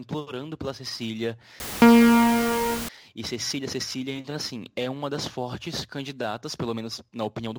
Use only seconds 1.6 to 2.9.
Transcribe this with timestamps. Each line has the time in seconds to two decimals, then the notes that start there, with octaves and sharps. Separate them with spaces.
1.82 A#3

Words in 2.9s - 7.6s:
E Cecília, Cecília, então assim, é uma das fortes candidatas, pelo menos na opinião do